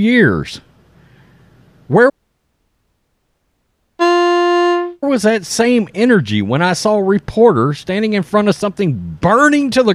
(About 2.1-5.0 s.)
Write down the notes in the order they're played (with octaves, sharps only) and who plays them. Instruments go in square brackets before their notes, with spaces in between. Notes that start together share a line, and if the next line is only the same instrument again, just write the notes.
[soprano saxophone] F4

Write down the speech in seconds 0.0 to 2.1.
years? Where